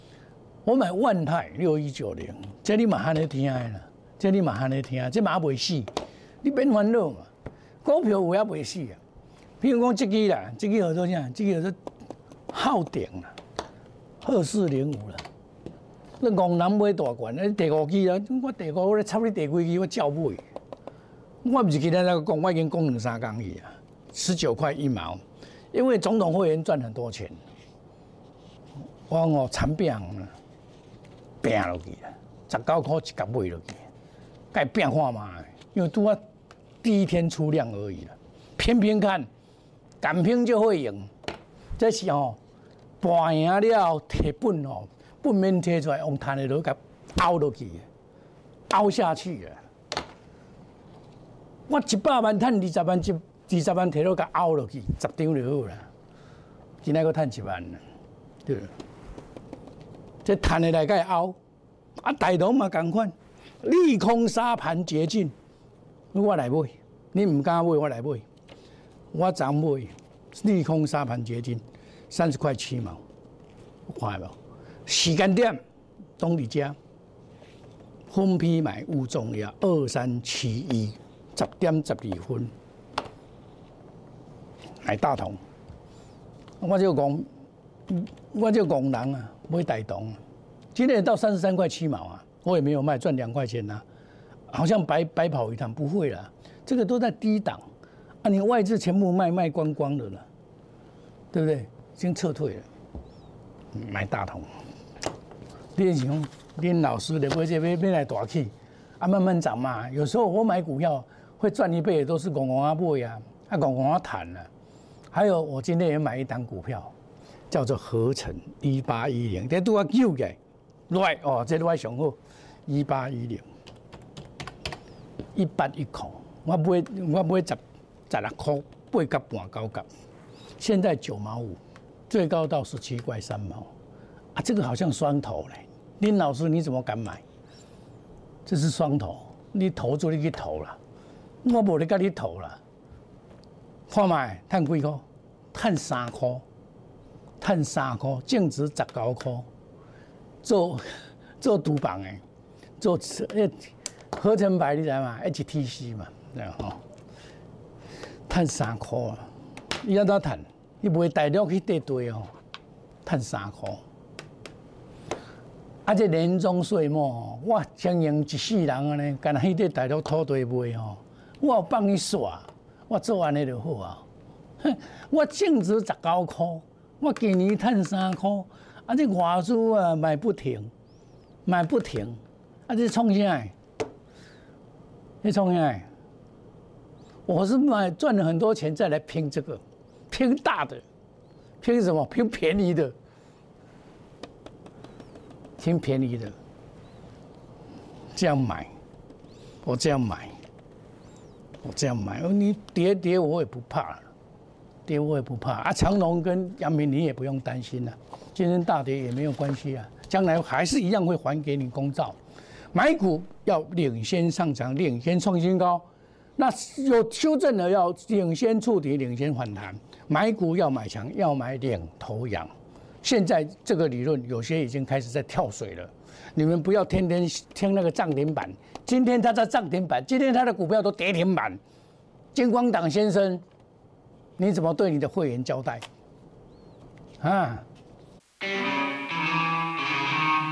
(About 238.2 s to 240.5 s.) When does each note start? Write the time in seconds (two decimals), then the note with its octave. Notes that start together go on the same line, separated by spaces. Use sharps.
238.43 G3
238.55 B2
238.66 C#3
239.11 E3
239.18 D#3
239.26 E3
239.79 C#3
239.86 D#3
239.93 C#3
240.06 E3
240.12 D#3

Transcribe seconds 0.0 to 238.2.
我买万泰六一九零，这你嘛还能听的啦，这你嘛还能听，这嘛未死，你别烦恼嘛。股票有也未死啊，譬如讲这个啦，这个叫做啥？这个叫做昊鼎啦，二四零五了。你江南买大罐，你第五期啊！我第五，我咧插你第几期，我照买。我不是今天那个讲，我已经讲两三工去啊，十九块一毛。因为总统会员赚很多钱，我哦惨病啊，病落去啊，十九块一角买落去，该变化嘛？因为拄啊第一天出量而已了，偏偏看敢拼就会赢，这是哦，博赢了铁本哦。不免贴出来，用炭的都给凹落去，凹下去啊！我一百万赚二十万，一二十万摕落去凹落去，十张就好啦。今仔个趁一万啦，对。这赚的来个凹，啊，大同嘛共款，利空沙盘捷径，我来买，你唔敢买，我来买，我怎买？利空沙盘捷径，三十块七毛，看无？时间点，东里家，分批买勿重要，二三七一，十点十二分，买大同，我就讲，我就讲人啊。不会带动，今天到三十三块七毛啊，我也没有卖，赚两块钱呐，好像白白跑一趟，不会啦，这个都在低档。啊，你外资全部卖卖光光的了，对不对？已经撤退了，买大同，练习练老师的，不这边边来大起啊，慢慢涨嘛。有时候我买股票会赚一倍，都是拱拱啊不呀，啊。拱拱啊谈了。还有我今天也买一档股票。叫做合成一八一零，这都要救嘅，来哦，这都还上好，一八一零，一八一空，我买我买十十六块。八角半九角，现在九毛五，最高到十七块三毛，啊，这个好像双头嘞，林老师你怎么敢买？这是双头，你投就你去投了，我无你跟你投了，看卖，赚几块？赚三块。赚三块，净值十九块，做做赌棒诶，做诶 合成牌你知嘛？HTC 嘛，对吼，赚三块啊！你要怎赚？你不会大量去跌堆哦，赚三块。啊，这年终岁末，我经营一世人啊呢，干那迄块大陆土地卖吼，我帮你耍，我做完了就好啊。哼，我净值十九块。我今年赚三块，啊！这外资啊买不停，买不停，啊！这创啥？你创啥？我是买赚了很多钱再来拼这个，拼大的，拼什么？拼便宜的，挺便宜的，这样买，我这样买，我这样买，你跌跌我也不怕。跌我也不怕啊，长隆跟杨明你也不用担心了，今天大跌也没有关系啊，将来还是一样会还给你公道。买股要领先上涨，领先创新高，那有修正的要领先触底，领先反弹。买股要买强，要买领头羊。现在这个理论有些已经开始在跳水了，你们不要天天听那个涨停板。今天它在涨停板，今天它的股票都跌停板。金光党先生。你怎么对你的会员交代？啊，